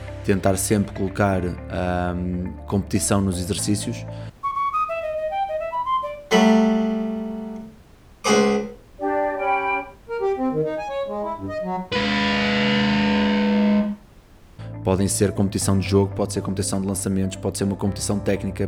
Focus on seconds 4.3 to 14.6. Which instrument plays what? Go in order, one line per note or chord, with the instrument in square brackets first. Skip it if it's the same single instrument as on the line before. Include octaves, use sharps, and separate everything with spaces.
[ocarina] C#6
C#6
D#6
E5
D#5
D#5
G5
D#5
E5
B5
C6
D5
[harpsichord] F#3 G3 A3 B5
C#2 F#4 G#4 C5 D6
[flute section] D4 G4 D5
C#4 G4 G5 B5
[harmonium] A#4
G4
C4
D#3
D#4
G#5
C#5
G#3
E4
G2
D#5
F#3
[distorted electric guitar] G#3 B4